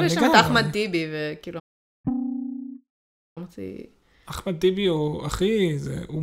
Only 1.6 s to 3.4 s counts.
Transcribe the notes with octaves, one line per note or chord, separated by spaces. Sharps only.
B3 C#4